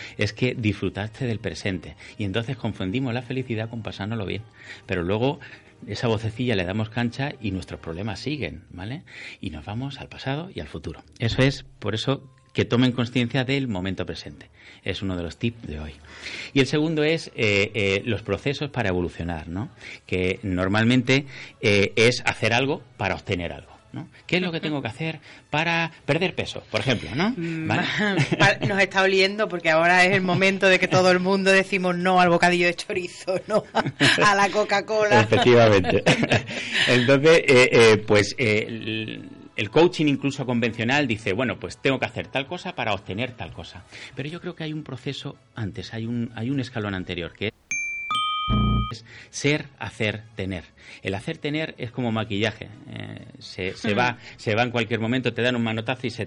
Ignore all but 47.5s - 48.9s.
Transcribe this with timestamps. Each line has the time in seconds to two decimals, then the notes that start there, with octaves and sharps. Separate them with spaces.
47.71 D7
48.11 D#6 G7
48.49 A#1 G#3